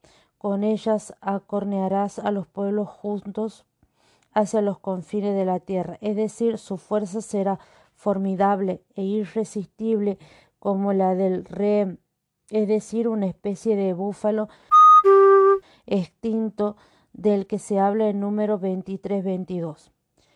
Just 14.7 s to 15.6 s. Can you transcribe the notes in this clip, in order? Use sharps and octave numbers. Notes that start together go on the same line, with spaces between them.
D#6
G4